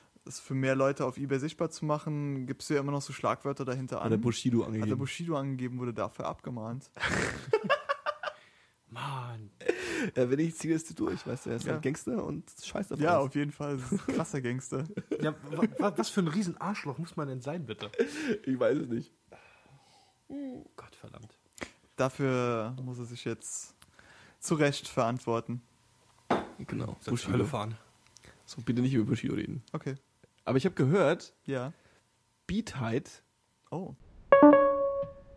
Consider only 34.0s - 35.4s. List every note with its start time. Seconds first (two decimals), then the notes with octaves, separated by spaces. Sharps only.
34.32 C#5
34.43 D4
34.53 C#5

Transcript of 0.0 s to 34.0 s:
es für mehr Leute auf Ebay sichtbar zu machen, gibst du ja immer noch so Schlagwörter dahinter hat an. der Bushido hat der angegeben. Bushido angegeben, wurde dafür abgemahnt. Mann. Ja, wenn ich ziehe das durch, weißt du, er ist Ja. halt Gangster und scheißt auf Ja, auf jeden Fall. Das ist ein krasser Gangster. Ja, wa, wa, was für ein riesen Arschloch muss man denn sein, bitte? Ich weiß es nicht. Gott verdammt. Dafür muss er sich jetzt zu Recht verantworten. Genau. Zur Hölle fahren. So, bitte nicht über Bushido reden. Okay. Aber ich habe gehört, Ja. Beatheit Oh.